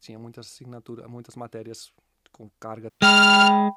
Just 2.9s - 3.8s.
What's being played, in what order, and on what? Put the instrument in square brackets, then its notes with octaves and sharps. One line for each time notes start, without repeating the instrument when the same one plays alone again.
[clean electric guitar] G#3 [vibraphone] G5 B5 [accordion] F6